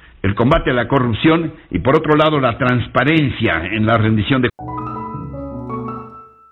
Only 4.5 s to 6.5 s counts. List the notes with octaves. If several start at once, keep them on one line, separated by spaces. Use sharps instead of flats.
B1 F#5
B5
A2 D#6
E6
A3 B5
C#2
C#4
B2
A3 C#6
E6